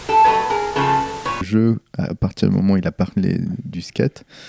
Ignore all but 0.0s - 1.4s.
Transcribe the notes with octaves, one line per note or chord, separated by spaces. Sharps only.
G4 A4
B2 F#3 A3 A4 B4
G#4 A#4
C#3 F3 A3 A4 B4
A#2 B4 C#5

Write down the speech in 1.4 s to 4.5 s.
jeu à partir du moment où il a parlé du skate.